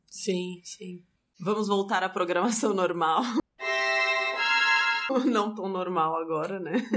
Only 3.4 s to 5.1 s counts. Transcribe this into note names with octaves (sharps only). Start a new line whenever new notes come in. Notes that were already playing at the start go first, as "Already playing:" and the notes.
G4 E5 C6 E6 A#6
A#5 C6 E6 F6 G#6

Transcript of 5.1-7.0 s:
Não tão normal agora, né?